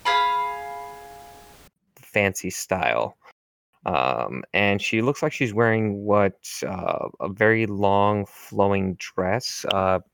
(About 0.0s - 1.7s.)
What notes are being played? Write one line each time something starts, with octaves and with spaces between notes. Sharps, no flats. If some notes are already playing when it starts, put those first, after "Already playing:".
G#4 F5 B5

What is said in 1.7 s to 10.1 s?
fancy style um, and she looks like she's wearing what uh, a very long flowing dress uh,